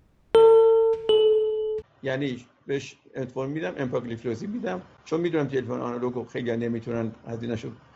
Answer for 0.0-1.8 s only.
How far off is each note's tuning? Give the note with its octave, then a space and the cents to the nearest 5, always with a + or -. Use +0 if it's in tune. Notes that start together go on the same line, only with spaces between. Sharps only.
A4 +40
A4 -30